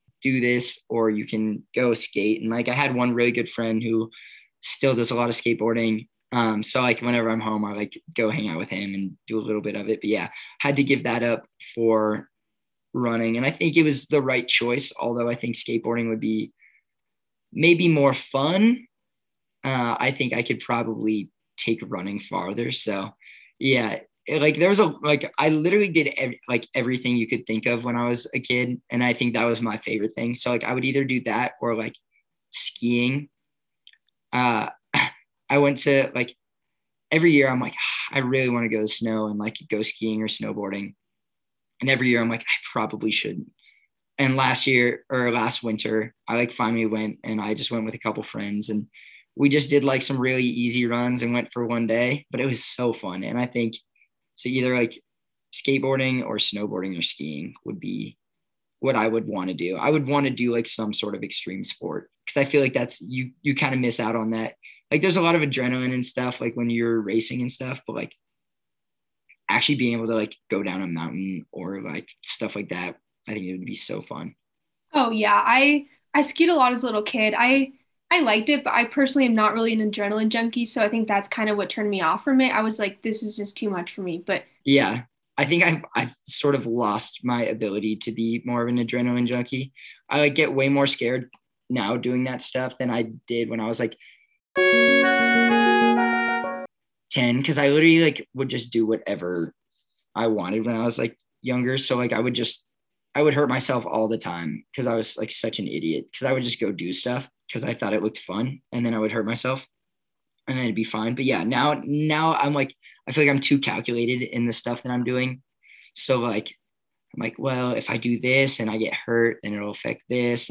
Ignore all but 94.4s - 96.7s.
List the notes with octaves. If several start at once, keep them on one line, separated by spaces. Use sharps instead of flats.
F#4 C#5
A#3
C#4
F#4 C#5
A#3
A#3
A#3 G#4
F#4
A#3
A#4 F#5
F#5
F#5
C#5